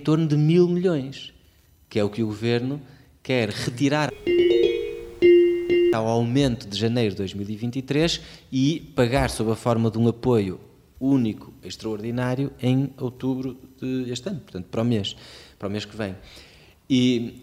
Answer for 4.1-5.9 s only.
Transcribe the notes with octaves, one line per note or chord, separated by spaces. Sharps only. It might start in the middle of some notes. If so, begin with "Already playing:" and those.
Already playing: G#4
F4
F#4
A#4
G#4
F4
F4